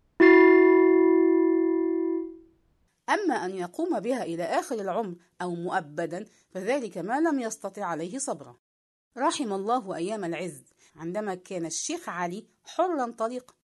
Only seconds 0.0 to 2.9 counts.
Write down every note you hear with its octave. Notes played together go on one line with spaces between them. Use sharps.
E4 F#4 A6 C7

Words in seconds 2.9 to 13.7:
أما أن يقوم بها إلى آخر العمر أو مؤبدا فذلك ما لم يستطع عليه صبرا. رحم الله أيام العز. عندما كان الشيخ علي حرا طليقا